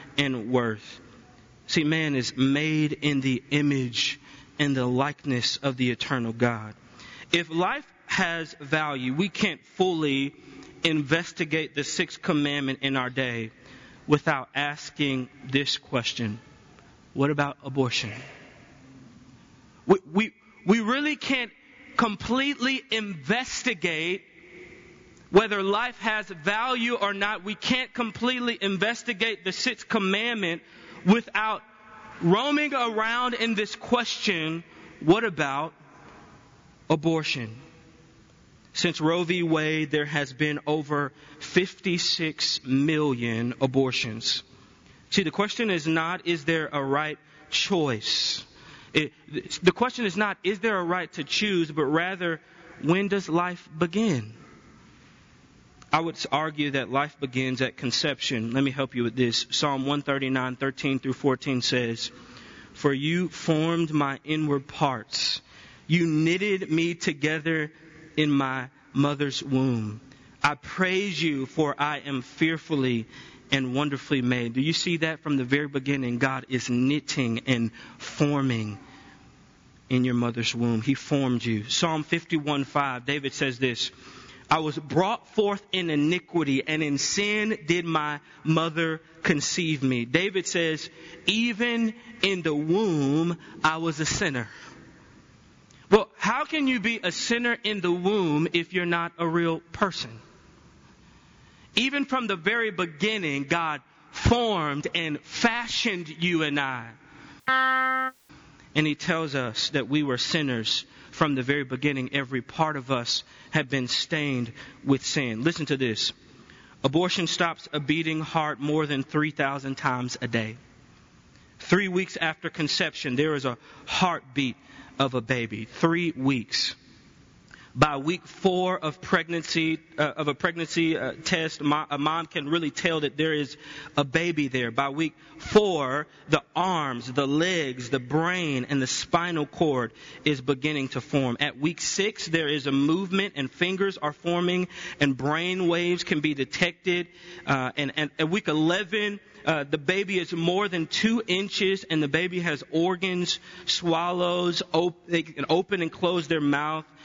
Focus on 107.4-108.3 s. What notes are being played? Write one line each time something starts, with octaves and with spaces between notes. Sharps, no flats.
C4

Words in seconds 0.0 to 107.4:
and worth. See, man is made in the image and the likeness of the eternal God. If life has value, we can't fully investigate the sixth commandment in our day without asking this question. What about abortion? We, we, we really can't completely investigate whether life has value or not. We can't completely investigate the sixth commandment without roaming around in this question, what about abortion? Since Roe v. Wade, there has been over 56 million abortions. See, the question is not, is there a right choice? It, the question is not, is there a right to choose, but rather, when does life begin? I would argue that life begins at conception. Let me help you with this. Psalm 139, 13 through 14 says, For you formed my inward parts. You knitted me together in my mother's womb. I praise you for I am fearfully and wonderfully made. Do you see that from the very beginning? God is knitting and forming in your mother's womb. He formed you. Psalm 51 5, David says this, I was brought forth in iniquity and in sin did my mother conceive me. David says, even in the womb, I was a sinner. Well, how can you be a sinner in the womb if you're not a real person? Even from the very beginning, God formed and fashioned you and I.